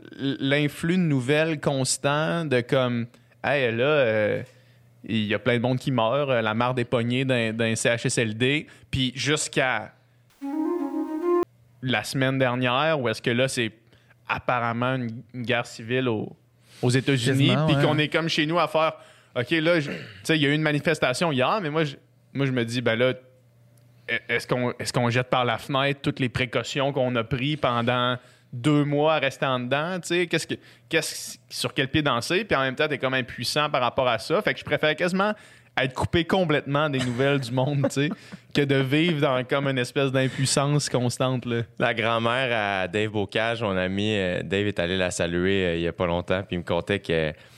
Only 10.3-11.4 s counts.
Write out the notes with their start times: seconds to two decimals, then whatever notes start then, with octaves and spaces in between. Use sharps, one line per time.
10.42 C#4
10.53 D#4
10.65 F4
10.78 C#4
10.93 D#4
11.06 D#4
11.21 F4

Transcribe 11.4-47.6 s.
la semaine dernière, où est-ce que là, c'est apparemment une, une guerre civile au- aux États-Unis, puis ouais. qu'on est comme chez nous à faire, OK, là, tu sais, il y a eu une manifestation hier, mais moi, je, moi, je me dis, ben là, est-ce qu'on est qu'on jette par la fenêtre toutes les précautions qu'on a prises pendant deux mois à rester en dedans, tu sais, qu'est-ce que, qu'est-ce, sur quel pied danser, puis en même temps, t'es comme impuissant par rapport à ça. Fait que je préfère quasiment être coupé complètement des nouvelles du monde, tu que de vivre dans comme une espèce d'impuissance constante. La grand-mère à Dave Bocage, mon ami, euh, Dave est allé la saluer euh, il y a pas longtemps, puis il me contait que.